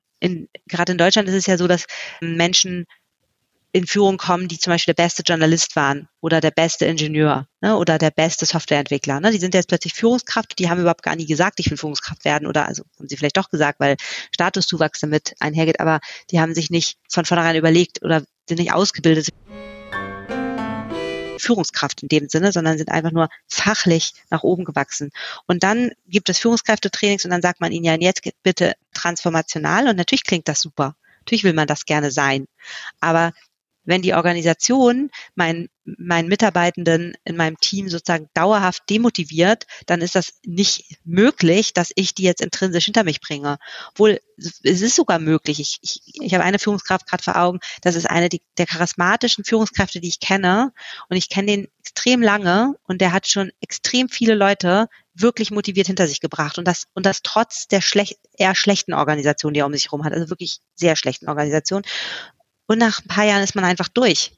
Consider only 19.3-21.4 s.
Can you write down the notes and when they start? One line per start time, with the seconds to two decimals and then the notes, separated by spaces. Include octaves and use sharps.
19.47 G#3 C#5
19.92 G2 C#6 G6 A6
20.29 C3 G#3 A#3 C4
20.58 G#2 C#3 A3
20.90 D#3 E4 G4 B4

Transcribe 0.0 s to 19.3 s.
in, gerade in Deutschland ist es ja so, dass Menschen in Führung kommen, die zum Beispiel der beste Journalist waren oder der beste Ingenieur ne, oder der beste Softwareentwickler. Ne. Die sind jetzt plötzlich Führungskraft, die haben überhaupt gar nie gesagt, ich will Führungskraft werden oder also haben sie vielleicht doch gesagt, weil Statuszuwachs damit einhergeht, aber die haben sich nicht von vornherein überlegt oder sind nicht ausgebildete